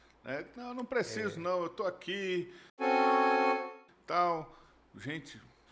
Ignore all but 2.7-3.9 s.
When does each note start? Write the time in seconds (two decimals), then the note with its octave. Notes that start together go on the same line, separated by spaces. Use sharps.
2.80 C4 C#4 F#4 A4 G#5